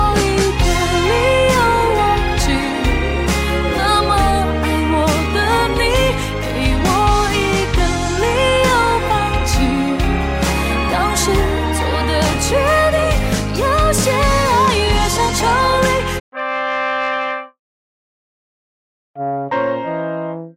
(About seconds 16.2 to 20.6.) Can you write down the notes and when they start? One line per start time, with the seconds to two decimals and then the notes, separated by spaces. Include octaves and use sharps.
16.35 C4 C5 D5
19.17 C#3 F5
19.51 A#2 C#4 C5 C#5 A#5
19.85 E3 D#5